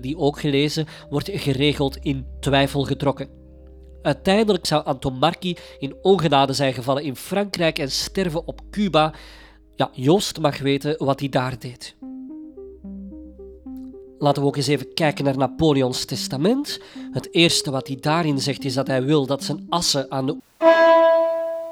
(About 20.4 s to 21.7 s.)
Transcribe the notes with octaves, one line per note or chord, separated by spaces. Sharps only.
E4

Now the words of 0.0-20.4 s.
die ook gelezen, wordt geregeld in twijfel getrokken. Uiteindelijk zou Anton Marchi in ongenade zijn gevallen in Frankrijk en sterven op Cuba. Ja, Joost mag weten wat hij daar deed. Laten we ook eens even kijken naar Napoleons testament. Het eerste wat hij daarin zegt is dat hij wil dat zijn assen aan de